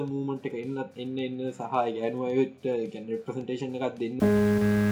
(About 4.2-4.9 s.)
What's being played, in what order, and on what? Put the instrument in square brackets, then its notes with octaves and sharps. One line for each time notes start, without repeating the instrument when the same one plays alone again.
[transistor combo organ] G#2 [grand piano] G#3
[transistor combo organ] G#2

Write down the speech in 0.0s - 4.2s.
මූමන්ට එක එන්නත් එන්න එන්න සහ ගෑනුවයට ගැන ප්‍රසන්ටේෂන් එකත් දෙන්න